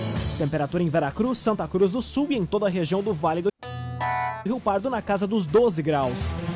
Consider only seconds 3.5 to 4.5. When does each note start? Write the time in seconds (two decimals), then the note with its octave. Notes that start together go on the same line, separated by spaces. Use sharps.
3.63 F2 B2 B3
4.01 G#3 A3 F#5 B5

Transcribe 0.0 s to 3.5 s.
Temperatura em Veracruz, Santa Cruz do Sul e em toda a região do Vale do